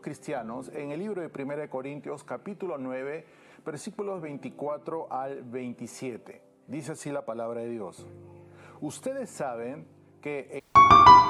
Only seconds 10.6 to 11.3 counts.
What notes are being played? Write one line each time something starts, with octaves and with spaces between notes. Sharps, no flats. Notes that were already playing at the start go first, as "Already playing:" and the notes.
C#6
D6
B5